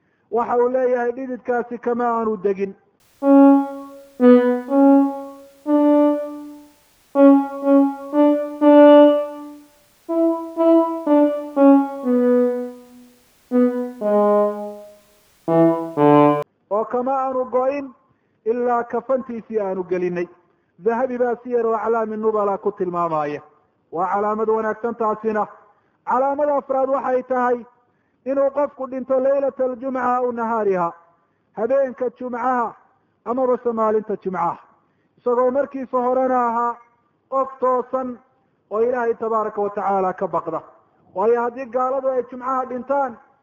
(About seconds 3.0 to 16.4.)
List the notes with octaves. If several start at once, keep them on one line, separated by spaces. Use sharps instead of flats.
C#4
B3
C#4
D4
C#4
C#4
D4
D4
E4
E4
D4
C#4
B3
B3
G#3
E3
D3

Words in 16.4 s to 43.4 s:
oo kama aanu go-in ilaa kafantiisii aanu gelinay dahabi baa siyar oo aclaami nubala ku tilmaamaya waa calaamad wanaagsan taasina calaamada afraad waxay tahay inuu qofku dhinto laylata aljumca aw nahaariha. Habeenka jumcaha amabase maalinta jumcaha. Isagoo markiisa horena ahaa qof toosan oo ilaahay tabaaraka wa tacaala ka baqda. Waayo haddii gaaladu ay jumcaha dhintaan